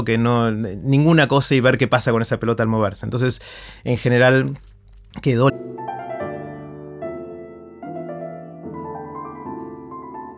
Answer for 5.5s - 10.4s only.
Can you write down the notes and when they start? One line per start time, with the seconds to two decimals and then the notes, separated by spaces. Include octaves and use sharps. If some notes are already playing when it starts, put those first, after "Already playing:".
Already playing: C2 B2 B3 F4 A4 E5
5.78 A5
5.88 G5
5.99 F5
6.10 E5
6.20 D2 D3 G3 D5
7.01 E2 C3 F3 A3 C4 E5
7.82 G2 E3 B3 F4 F5
7.95 E5
8.09 D5
8.21 E5
8.63 E2 D3 A3 D4
8.74 B5
8.84 A5
8.95 G5
9.05 B5
9.15 C6
9.25 D6
9.35 B5
9.45 D2 C3 F3 A3 E4 A5
9.91 C6
10.02 B5
10.14 A5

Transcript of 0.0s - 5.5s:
que no ninguna cosa y ver qué pasa con esa pelota al moverse. Entonces, en general quedó